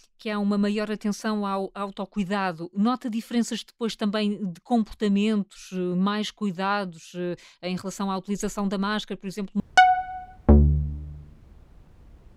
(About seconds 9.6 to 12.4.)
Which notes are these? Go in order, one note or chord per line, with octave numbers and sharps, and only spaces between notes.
F#5
D2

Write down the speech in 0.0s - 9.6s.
que há uma maior atenção ao autocuidado. Nota diferenças depois também de comportamentos, eh, mais cuidados em relação à utilização da máscara, por exemplo?